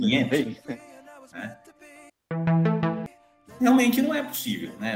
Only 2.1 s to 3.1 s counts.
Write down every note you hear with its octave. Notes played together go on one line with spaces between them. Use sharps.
E3
E3
A3
E3